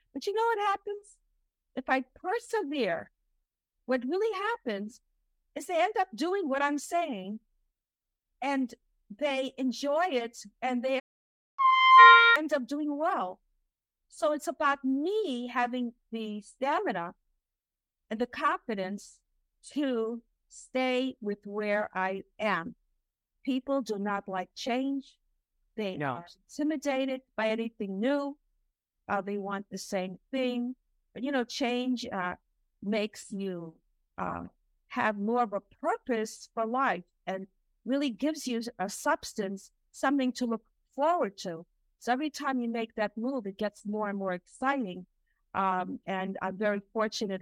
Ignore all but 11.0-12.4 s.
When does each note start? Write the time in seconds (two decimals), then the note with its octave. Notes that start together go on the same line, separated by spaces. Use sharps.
11.60 C6
11.98 A#4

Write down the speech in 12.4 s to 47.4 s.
end up doing well. So it's about me having the stamina and the confidence to stay with where I am. People do not like change. They no. are intimidated by anything new. Uh, they want the same thing. But, you know, change uh, makes you uh, have more of a purpose for life and really gives you a substance, something to look forward to. So every time you make that move, it gets more and more exciting. Um, and I'm very fortunate,